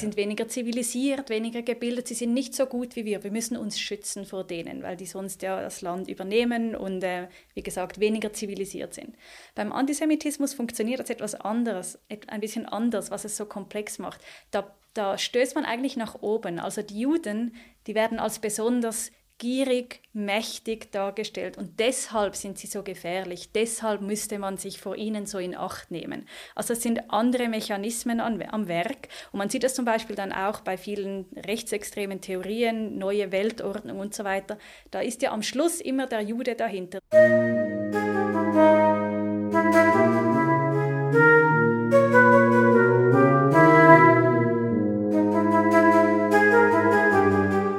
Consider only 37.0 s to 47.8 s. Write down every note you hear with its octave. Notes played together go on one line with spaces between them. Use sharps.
A#2 D#5
G#2
G#4
G4
E4
D#4
G#2 E4
E4
A#2 G4
E4
C#3 E4
G#4
D#3 A#4
A#2
C#5
B4
C#5
B4
B2 A#4
C#3 G4
D#3 E4
B2
A#2
G#2
D#4
E4
E4
E4
E4
G#4
A#4
G#2 E4
G#4
G2 G4
G#4
G4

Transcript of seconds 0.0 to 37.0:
sind weniger zivilisiert, weniger gebildet, sie sind nicht so gut wie wir. Wir müssen uns schützen vor denen, weil die sonst ja das Land übernehmen und äh, wie gesagt weniger zivilisiert sind. Beim Antisemitismus funktioniert das etwas anderes, ein bisschen anders, was es so komplex macht. Da, da stößt man eigentlich nach oben. Also die Juden, die werden als besonders gierig, mächtig dargestellt und deshalb sind sie so gefährlich, deshalb müsste man sich vor ihnen so in Acht nehmen. Also es sind andere Mechanismen an, am Werk und man sieht das zum Beispiel dann auch bei vielen rechtsextremen Theorien, neue Weltordnung und so weiter. Da ist ja am Schluss immer der Jude dahinter.